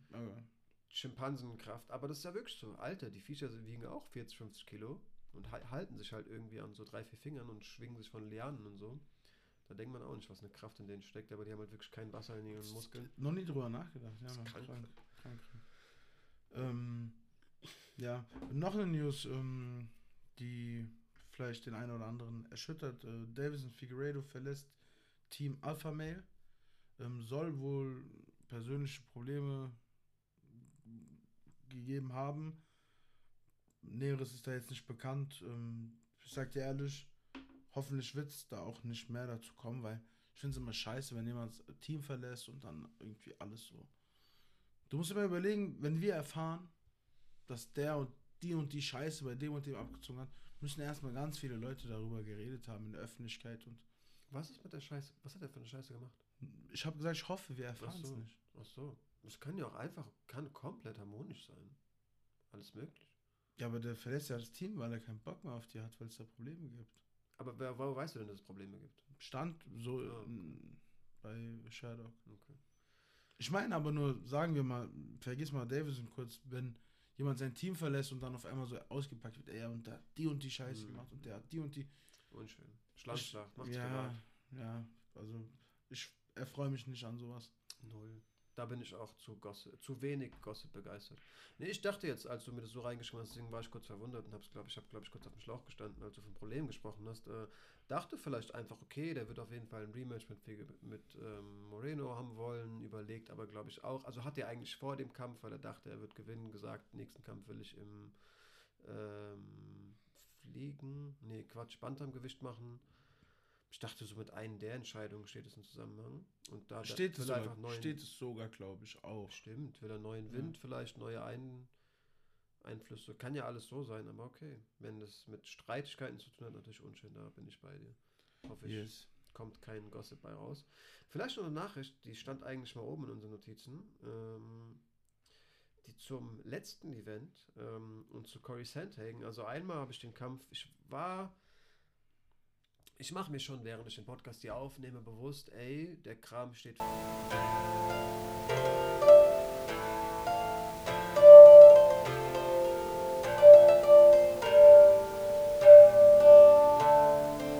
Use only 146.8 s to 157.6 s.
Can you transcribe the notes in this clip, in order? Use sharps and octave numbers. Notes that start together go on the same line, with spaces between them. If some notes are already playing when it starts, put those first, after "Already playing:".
Already playing: A2 E3 A3 E5
A2 F3 A3
F5
C3 F3 A3 A#4
C5
A#4
D5
E5
A2 E3 A3
F5
A2 F3 A3 E5
D5
D5
E5
A#4
C5
C5
C3 F3 A3 A4
C5
A#4
A#2 F3 A3 C5
D5
E5
E5
D5
C5
A2 G3 A#4
A#2 G3
D4
D3 A3
C4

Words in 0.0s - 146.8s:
Aber Schimpansenkraft. Aber das ist ja wirklich so. Alter, die Viecher wiegen auch 40, 50 Kilo und ha- halten sich halt irgendwie an so drei, vier Fingern und schwingen sich von Lianen und so. Da denkt man auch nicht, was eine Kraft in denen steckt, aber die haben halt wirklich kein Wasser in ihren Muskeln. noch nie drüber nachgedacht. Ja, Das ist Mann, krank. krank. krank. Ähm, ja, noch eine News, ähm, die vielleicht den einen oder anderen erschüttert. Äh, Davison Figueiredo verlässt Team Alpha Male. Ähm, soll wohl persönliche Probleme gegeben haben. Näheres ist da jetzt nicht bekannt. Ähm, ich sag dir ehrlich, hoffentlich wird es da auch nicht mehr dazu kommen, weil ich finde es immer scheiße, wenn jemand das Team verlässt und dann irgendwie alles so. Du musst immer überlegen, wenn wir erfahren, dass der und die und die Scheiße bei dem und dem abgezogen hat, müssen erstmal ganz viele Leute darüber geredet haben in der Öffentlichkeit und Was ist mit der Scheiße? Was hat er für eine Scheiße gemacht? ich habe gesagt, ich hoffe, wir erfahren es so. nicht. Ach so. Das kann ja auch einfach, kann komplett harmonisch sein. Alles möglich. Ja, aber der verlässt ja das Team, weil er keinen Bock mehr auf die hat, weil es da Probleme gibt. Aber wer, woher weißt du denn, dass es Probleme gibt? Stand so Ah, okay. ähm, bei Sherlock. Okay. Ich meine aber nur, sagen wir mal, vergiss mal Davison kurz, wenn jemand sein Team verlässt und dann auf einmal so ausgepackt wird, ey, und der hat die und die Scheiße Mhm. gemacht und der hat die und die. Unschön. Schlammschlacht, macht's ja, privat. ja, also ich erfreue mich nicht an sowas. Null. Da bin ich auch zu Gossip, zu wenig Gossip begeistert. Nee, ich dachte jetzt, als du mir das so reingeschrieben hast, deswegen war ich kurz verwundert und hab's, glaub, ich habe, glaube ich, kurz auf dem Schlauch gestanden, als du von Problemen gesprochen hast. Äh, dachte vielleicht einfach, okay, der wird auf jeden Fall ein Rematch mit, mit ähm, Moreno haben wollen, überlegt aber, glaube ich, auch. Also hat er eigentlich vor dem Kampf, weil er dachte, er wird gewinnen, gesagt, nächsten Kampf will ich im ähm, Fliegen, nee, Quatsch, Bantamgewicht machen. Ich dachte, so mit einer der Entscheidungen steht es im Zusammenhang. Und da Steht es, sogar, neuen- steht es sogar, glaube ich, auch. Stimmt, will er neuen Wind, vielleicht neue Ein Einflüsse. Kann ja alles so sein, aber okay. Wenn das mit Streitigkeiten zu tun hat, natürlich unschön, da bin ich bei dir. Hoffe ich, Yes. kommt kein Gossip bei raus. Vielleicht noch eine Nachricht, die stand eigentlich mal oben in unseren Notizen. Ähm, die zum letzten Event ähm, und zu Corey Sandhagen. Also einmal habe ich den Kampf, ich war, ich mache mir schon, während ich den Podcast hier aufnehme, bewusst, ey, der Kram steht